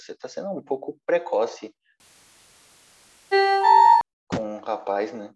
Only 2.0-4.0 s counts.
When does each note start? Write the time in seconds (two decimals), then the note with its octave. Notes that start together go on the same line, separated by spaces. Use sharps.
3.32 G4
3.64 A5 A#5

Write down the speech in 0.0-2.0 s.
Você tá sendo um pouco precoce